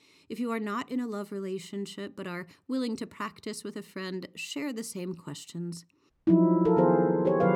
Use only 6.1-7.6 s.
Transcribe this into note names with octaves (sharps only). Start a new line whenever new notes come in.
F3 F#3 D#4 E4
F4 A4 A#4
D#3 B3 G#4 C5
G4 C5 C#5
D#3 F#3 B4 F5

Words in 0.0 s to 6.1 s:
If you are not in a love relationship but are willing to practice with a friend, share the same questions.